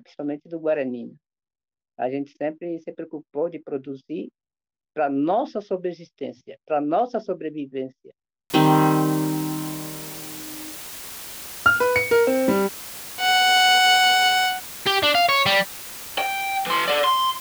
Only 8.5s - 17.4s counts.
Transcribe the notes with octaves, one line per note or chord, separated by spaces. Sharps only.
D#3 G3 C4 D#4
F6
B4
C#7
A#4
C4
G3
F#5
G4
D4
F5
C#5
G3
G5
E3 C6
D5 F#5
C6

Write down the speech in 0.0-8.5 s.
principalmente do Guarani. A gente sempre se preocupou de produzir para nossa subsistência, para nossa sobrevivência,